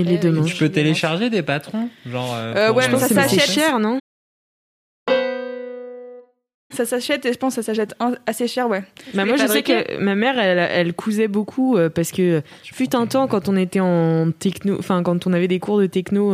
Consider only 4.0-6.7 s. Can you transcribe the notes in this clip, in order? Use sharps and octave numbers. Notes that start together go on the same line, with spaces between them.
B3 C5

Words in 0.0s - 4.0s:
les deux euh, manches. tu peux télécharger des patrons genre euh, Euh, ouais, Je mais pense ça s'achète. cher, non?